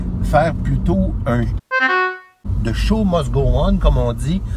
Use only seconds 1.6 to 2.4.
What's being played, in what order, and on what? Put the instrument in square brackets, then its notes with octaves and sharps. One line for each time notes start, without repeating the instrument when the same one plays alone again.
[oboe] C5
C4
F#4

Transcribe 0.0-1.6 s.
faire plutôt un